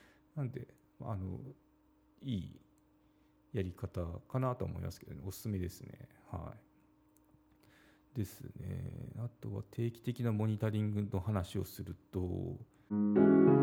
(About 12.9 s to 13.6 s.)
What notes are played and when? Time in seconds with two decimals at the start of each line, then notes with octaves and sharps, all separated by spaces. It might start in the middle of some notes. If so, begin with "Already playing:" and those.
Already playing: G#2
13.16 E3 G#3 C#4 F#4
13.47 C#3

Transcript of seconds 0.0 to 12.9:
なんであのいいやり方かなと思いますけどね。おすすめですね。はい、ですね。あとは定期的なモニタリングの話をすると、